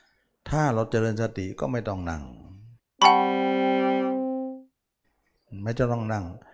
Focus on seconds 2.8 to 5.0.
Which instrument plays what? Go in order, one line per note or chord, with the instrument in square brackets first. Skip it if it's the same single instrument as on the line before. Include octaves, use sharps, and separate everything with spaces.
[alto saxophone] G3 [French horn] C4 [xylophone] F#5 B5 [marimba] G5 A5 C#6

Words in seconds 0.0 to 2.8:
ถ้าเราเจริญสติก็ไม่ต้องนั่ง